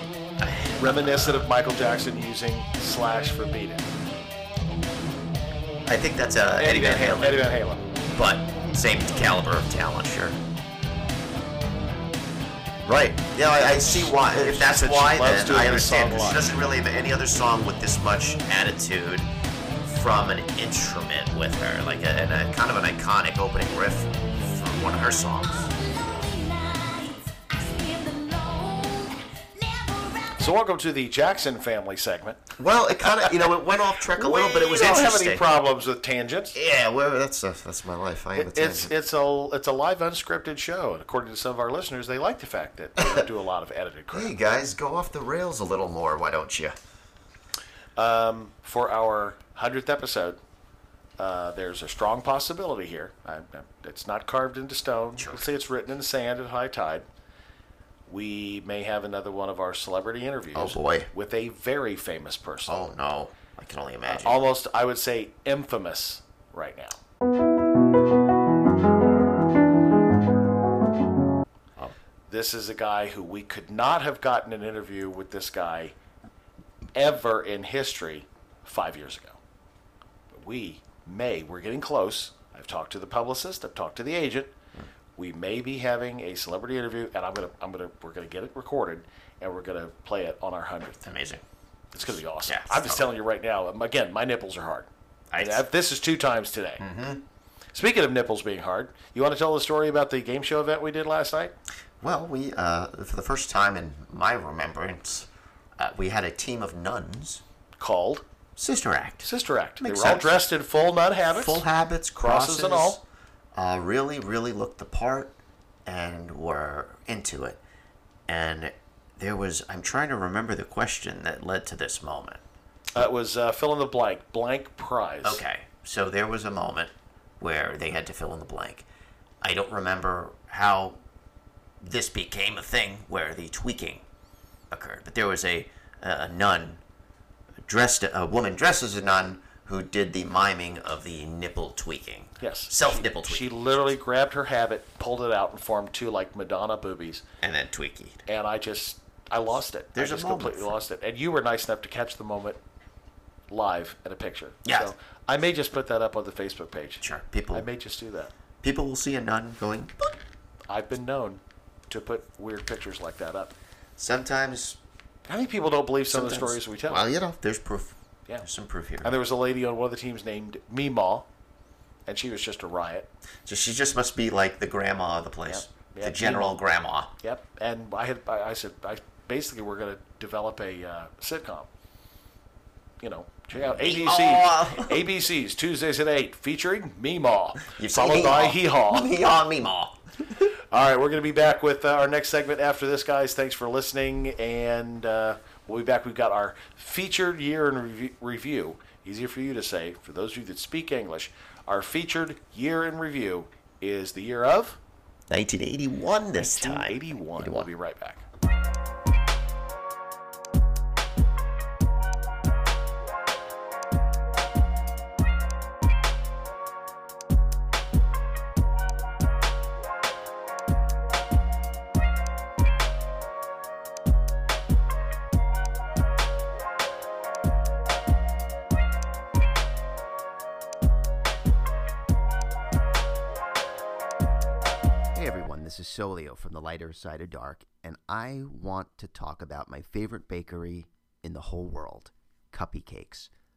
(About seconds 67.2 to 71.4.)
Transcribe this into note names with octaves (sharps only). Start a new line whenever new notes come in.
B3
E4
E4
B2
B4
B3
F#4
E3
F#2
G#3
B3
B3
E3
D4
E3
G#3
G#2
B3
B3
F#4
A3
F#2
C#3